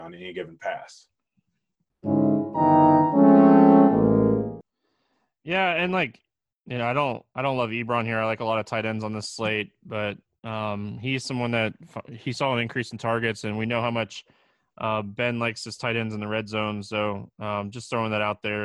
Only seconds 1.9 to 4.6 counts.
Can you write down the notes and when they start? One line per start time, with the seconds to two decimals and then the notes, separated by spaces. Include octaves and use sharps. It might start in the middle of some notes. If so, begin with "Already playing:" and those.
2.04 G#2 D3 F#3 G#3 C#4 E4
2.55 G1 D#3 E3 D#4 G5 A#5
3.13 F3 G#3 A3 C4 C#4
3.90 A1 G#3 A#3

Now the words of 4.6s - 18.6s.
Yeah, and like you know, I don't I don't love Ebron here. I like a lot of tight ends on this slate, but um, he's someone that he saw an increase in targets, and we know how much uh, Ben likes his tight ends in the red zone. So um, just throwing that out there